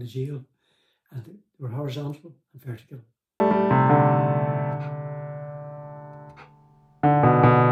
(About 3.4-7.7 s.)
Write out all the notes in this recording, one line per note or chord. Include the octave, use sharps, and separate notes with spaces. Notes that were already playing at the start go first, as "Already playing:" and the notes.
Already playing: G3 A3
G3
C3
D3
D3
B2
B2